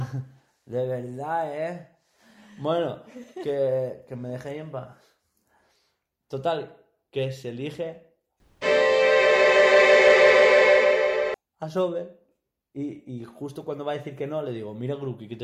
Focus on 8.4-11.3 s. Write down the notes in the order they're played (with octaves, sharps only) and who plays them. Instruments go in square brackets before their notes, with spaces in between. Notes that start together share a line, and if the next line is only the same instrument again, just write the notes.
[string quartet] G4 A4 C5 D5 D#5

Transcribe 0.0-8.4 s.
De verdad, ¿eh? Bueno, que, que me dejéis en paz. Total, que se elige